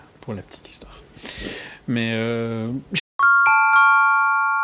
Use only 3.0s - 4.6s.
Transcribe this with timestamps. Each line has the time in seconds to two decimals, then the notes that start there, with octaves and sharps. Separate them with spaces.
3.19 C#6 F6
3.46 A5 D7
3.73 C#6 F6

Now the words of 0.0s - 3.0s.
pour la petite histoire. Mais euh,